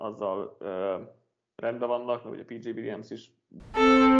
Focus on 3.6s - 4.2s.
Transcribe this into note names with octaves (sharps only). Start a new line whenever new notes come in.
C4 A4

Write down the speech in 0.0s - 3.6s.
azzal rendben vannak, meg ugye PJ Williams is